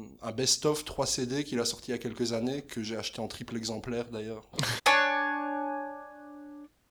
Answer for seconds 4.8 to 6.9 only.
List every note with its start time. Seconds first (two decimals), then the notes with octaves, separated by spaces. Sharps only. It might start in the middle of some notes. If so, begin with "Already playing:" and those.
4.86 D4 C#5 G#5 A5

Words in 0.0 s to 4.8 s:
un best-of 3 CD qu'il a sorti il y a quelques années, que j'ai acheté en triple exemplaire d'ailleurs.